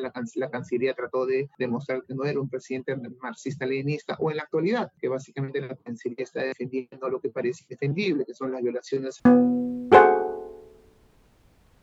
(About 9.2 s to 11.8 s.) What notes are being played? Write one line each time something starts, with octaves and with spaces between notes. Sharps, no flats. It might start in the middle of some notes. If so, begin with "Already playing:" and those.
B3
F#4 G#4 A4 C5 F#5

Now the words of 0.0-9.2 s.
la, la, Cancillería trató de demostrar que no era un presidente marxista-leninista, o en la actualidad, que básicamente la Cancillería está defendiendo lo que parece defendible, que son las violaciones